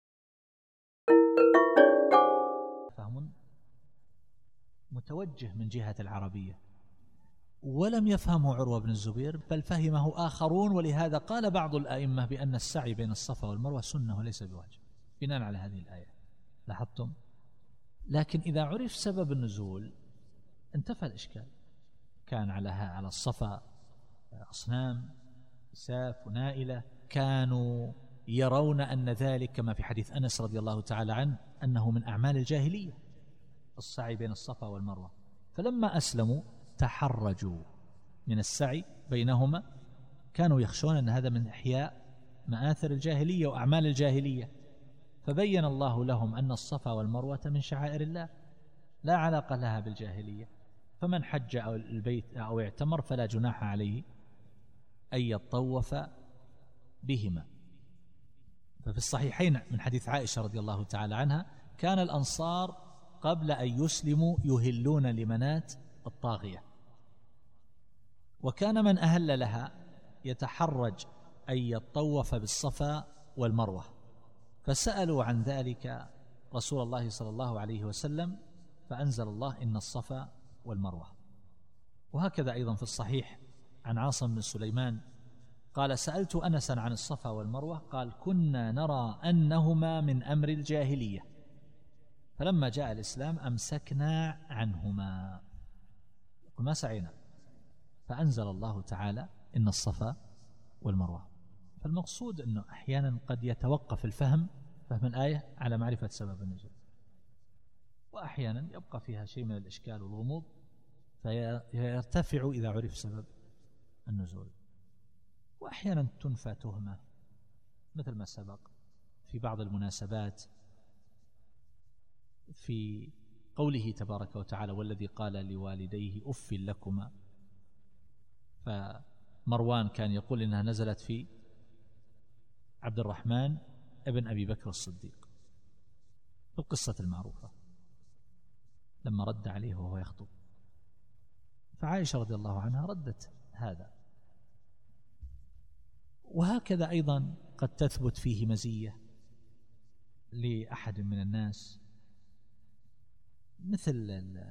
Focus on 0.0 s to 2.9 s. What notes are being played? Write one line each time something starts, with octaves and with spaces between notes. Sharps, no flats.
E4 A#4
A#4 B4
F4 E5 C#6
C#4 D#4 G#4 C#5 D5
G4 C5 F#5 G#5 D6